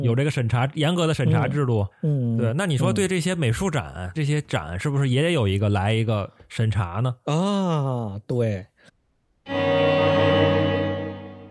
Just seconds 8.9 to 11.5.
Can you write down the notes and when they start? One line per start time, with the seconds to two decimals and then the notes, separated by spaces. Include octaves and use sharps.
9.47 G2 D#3 B3 C#4